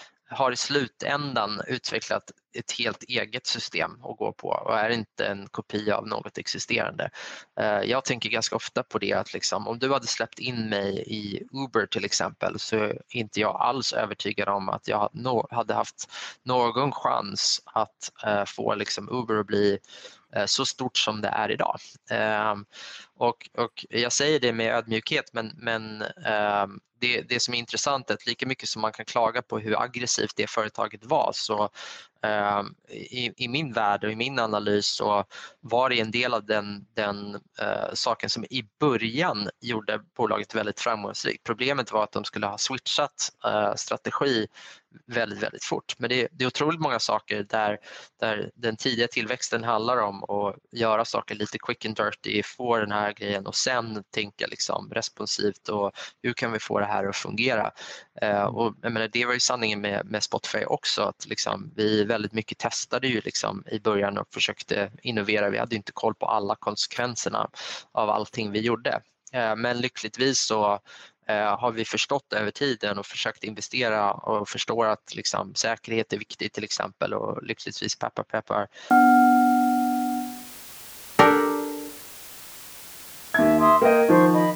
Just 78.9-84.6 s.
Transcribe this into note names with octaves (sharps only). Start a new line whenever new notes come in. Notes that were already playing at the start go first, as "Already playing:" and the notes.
B3 D4 F#5 F6
D4 G4 A4 A#4 D5
D#2 E5 G#6
E5 C6 D#6
A#3 A#4 D#5 G5
D#3 F3 C5 C#6
D#5 B5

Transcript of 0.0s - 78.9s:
har i slutändan utvecklat ett helt eget system att gå på och är inte en kopia av något existerande. Eh, jag tänker ganska ofta på det att liksom, om du hade släppt in mig i Uber till exempel så är inte jag alls övertygad om att jag hade haft någon chans att eh, få liksom Uber att bli Eh, så stort som det är idag. Eh, och, och jag säger det med ödmjukhet men, men eh, det, det som är intressant är att lika mycket som man kan klaga på hur aggressivt det företaget var så i, i, min värld och i min analys så var det en del av den, den saken som i början gjorde bolaget väldigt framgångsrikt. Problemet var att de skulle ha switchat strategi väldigt, väldigt fort. Men det, det, är otroligt många saker där, där den tidiga tillväxten handlar om att göra saker lite quick and dirty, få den här grejen och sen tänka liksom responsivt och hur kan vi få det här att fungera? Eh, och jag menar, det var ju sanningen med, med Spotify också, att liksom, vi väldigt mycket testade ju liksom i början och försökte innovera. Vi hade inte koll på alla konsekvenserna av allting vi gjorde. Eh, men lyckligtvis så Eh, har vi förstått över tiden och försökt investera och förstår att liksom, säkerhet är viktigt till exempel och lyckligtvis peppar peppar